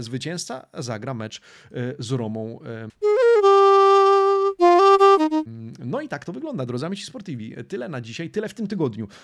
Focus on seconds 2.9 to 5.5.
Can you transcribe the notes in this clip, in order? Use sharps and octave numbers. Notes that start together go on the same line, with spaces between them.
G#4
C5
A#4
G#4
G4
F4
G4
G4
D#4
D#4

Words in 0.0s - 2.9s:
Zwycięzca zagra mecz z Romą.